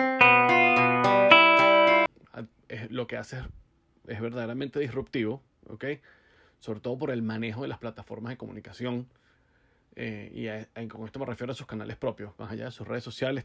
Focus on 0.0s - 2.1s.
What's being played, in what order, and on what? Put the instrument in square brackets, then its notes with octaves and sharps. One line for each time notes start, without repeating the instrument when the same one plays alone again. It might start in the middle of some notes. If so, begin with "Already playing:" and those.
Already playing: [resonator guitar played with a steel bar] C4
[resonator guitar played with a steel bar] B2 [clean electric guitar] B3
[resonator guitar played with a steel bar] F4
B2
G3
[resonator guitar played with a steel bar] G3 [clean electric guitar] E4
[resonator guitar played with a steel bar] G3
F4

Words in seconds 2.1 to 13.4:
es, lo que hace es, es verdaderamente disruptivo, ¿ok? sobre todo por el manejo de las plataformas de comunicación eh, y con esto me refiero a sus canales propios, más allá de sus redes sociales.